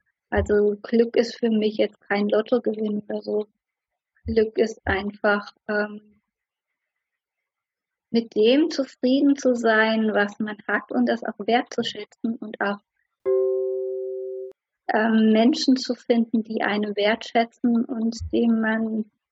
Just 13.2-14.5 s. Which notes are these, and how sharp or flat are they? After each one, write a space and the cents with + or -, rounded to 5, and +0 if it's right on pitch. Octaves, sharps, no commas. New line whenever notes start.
G4 -40 C5 +0